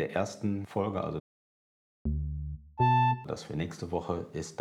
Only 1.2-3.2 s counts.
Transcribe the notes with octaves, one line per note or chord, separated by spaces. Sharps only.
D2
B2 A5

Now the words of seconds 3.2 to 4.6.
das für nächste Woche, ist